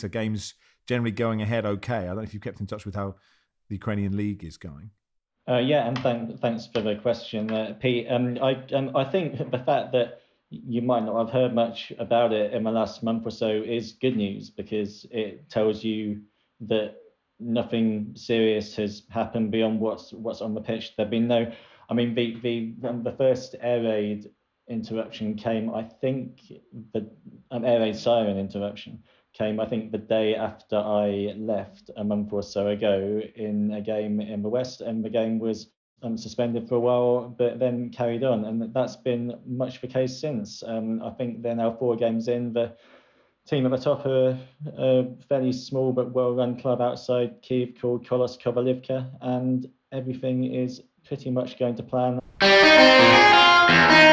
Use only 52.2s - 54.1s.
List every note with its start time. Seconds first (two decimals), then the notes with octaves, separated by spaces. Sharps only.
52.42 G3
52.63 D#4
52.78 C4
52.99 A#2
53.14 G#4
53.33 F4
53.69 E2
53.90 D#4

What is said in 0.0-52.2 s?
Are games generally going ahead okay? I don't know if you've kept in touch with how the Ukrainian league is going." Uh, yeah, and thank, thanks for the question, uh, Pete. Um, I um, I think the fact that you might not have heard much about it in the last month or so is good news because it tells you that nothing serious has happened beyond what's what's on the pitch. There've been no, I mean, the the the first air raid interruption came, I think, the an air raid siren interruption came, I think, the day after I left a month or so ago in a game in the West, and the game was um, suspended for a while, but then carried on, and that's been much the case since. Um, I think they're now four games in. The team at the top are a fairly small but well-run club outside Kiev called Kolos Kovalivka, and everything is pretty much going to plan.